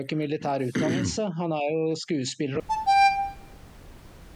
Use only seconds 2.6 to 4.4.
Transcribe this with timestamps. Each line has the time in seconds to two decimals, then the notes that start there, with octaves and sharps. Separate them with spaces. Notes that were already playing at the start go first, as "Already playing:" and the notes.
2.69 A5
2.86 G5